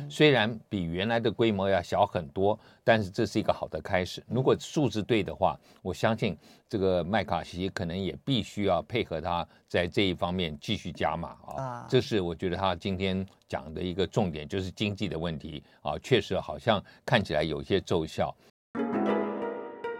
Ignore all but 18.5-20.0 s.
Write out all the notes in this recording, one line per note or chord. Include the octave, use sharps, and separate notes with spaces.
A#3 C#4 G#4
G#3 C4 E4 F#4
G#4 A#4 B4 D5 E5
A#4
A#4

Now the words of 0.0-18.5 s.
虽然比原来的规模要小很多，但是这是一个好的开始。如果数字对的话，我相信这个麦卡锡可能也必须要配合他在这一方面继续加码啊。这是我觉得他今天讲的一个重点，就是经济的问题啊，确实好像看起来有些奏效。